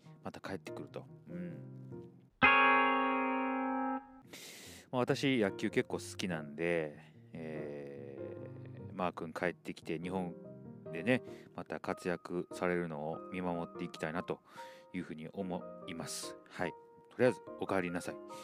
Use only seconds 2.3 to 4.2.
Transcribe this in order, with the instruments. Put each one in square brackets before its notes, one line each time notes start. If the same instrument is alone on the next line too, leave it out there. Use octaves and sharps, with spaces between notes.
[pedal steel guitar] C4 G#4 A#4 C#5